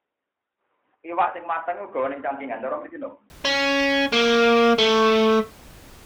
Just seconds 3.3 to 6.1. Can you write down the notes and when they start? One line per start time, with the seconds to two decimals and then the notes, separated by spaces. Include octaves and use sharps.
3.45 C#4
4.12 A#3
4.78 A3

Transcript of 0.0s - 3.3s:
Iwak sing mateng ku gawe ning cangkingan, cara mesti no.